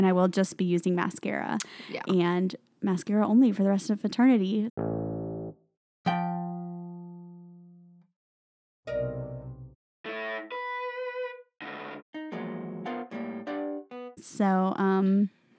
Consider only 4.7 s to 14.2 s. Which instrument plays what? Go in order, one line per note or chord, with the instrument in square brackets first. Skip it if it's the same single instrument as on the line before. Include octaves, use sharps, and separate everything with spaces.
[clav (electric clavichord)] A1
[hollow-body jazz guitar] F3 G5
[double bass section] B1 C3 [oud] A#4 D5 D#5
[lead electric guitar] A3 E4
B4
C#2 D3
[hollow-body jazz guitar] D#4
E2 F3 F#3 G#3 A#3
B3 F4 A#4 C5 F5 F#5
A2 G3 G#3 A#3
D4 G4 D5 F#5
B3